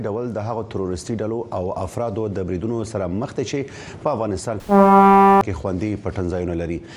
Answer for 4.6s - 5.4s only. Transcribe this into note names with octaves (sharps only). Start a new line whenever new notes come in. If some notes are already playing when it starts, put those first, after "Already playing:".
G3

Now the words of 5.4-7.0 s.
کې خوندي پټنځایونه لري.